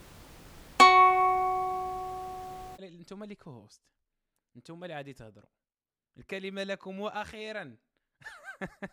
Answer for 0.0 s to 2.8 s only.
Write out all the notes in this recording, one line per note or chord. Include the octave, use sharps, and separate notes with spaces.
F#4 C#6